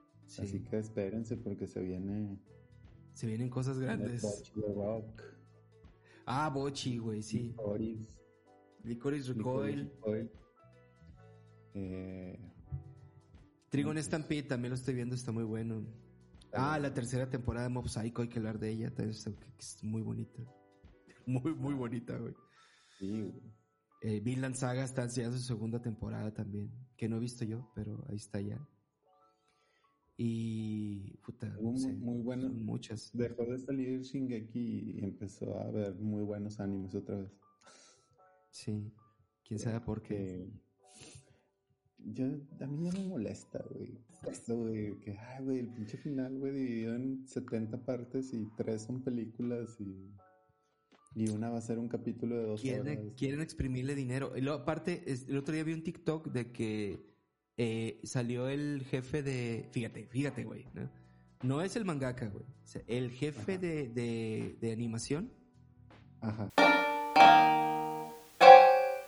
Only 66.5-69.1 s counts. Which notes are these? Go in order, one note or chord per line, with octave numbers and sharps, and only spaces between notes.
D4 A#4
D#3 A#3
G4 C5 C#5 F#5 G#5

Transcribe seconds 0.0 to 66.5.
Sí. Así que espérense porque se viene. Se vienen cosas grandes. Rock. Ah, Bochi, güey, sí. Licorice Licorice Recoil. Recoil. Eh, Trigon Stampede también lo estoy viendo, está muy bueno. Ah, la tercera temporada de Mob Psycho, hay que hablar de ella, también es muy bonita. Muy, muy bonita, güey. sí, güey. Eh, Vinland Saga está haciendo su segunda temporada también, que no he visto yo, pero ahí está ya. Y, puta, no sé, muy muchas. Dejó de salir Shingeki y empezó a ver muy buenos animes otra vez. Sí, quién sabe por qué. Que yo, a mí ya me molesta, güey. Esto, güey, que, ay, güey, el pinche final, güey, dividido en 70 partes y tres son películas y, y una va a ser un capítulo de dos Quieren, horas. quieren exprimirle dinero. Y luego, aparte, el otro día vi un TikTok de que eh, salió el jefe de. Fíjate, fíjate, güey. ¿no? No es el mangaka, güey. O sea, el jefe de, de, de animación, Ajá.